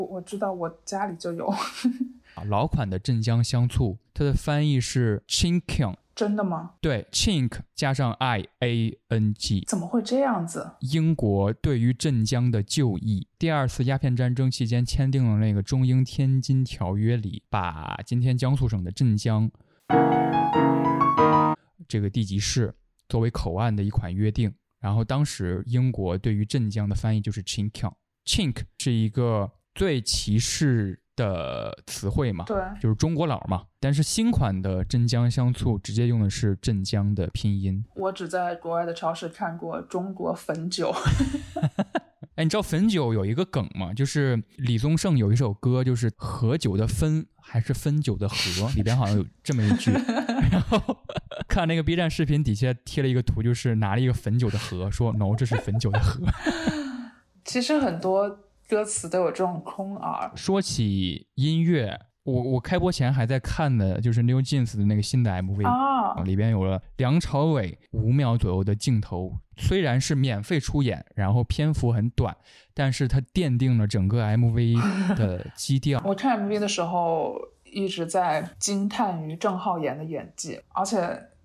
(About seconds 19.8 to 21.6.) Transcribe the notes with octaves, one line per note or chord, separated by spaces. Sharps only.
C#3 E3 A#3 F#5
F#5
G#5
C#3 E3 A#3 A#5
B5
C#6
D#3 A#3 D#4 B5
B5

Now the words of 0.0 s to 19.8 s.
我我知道，我家里就有。啊，老款的镇江香醋，它的翻译是 Chinkiang。真的吗？对，Chink 加上 I A N G，怎么会这样子？英国对于镇江的旧义，第二次鸦片战争期间签订了那个中英天津条约里，把今天江苏省的镇江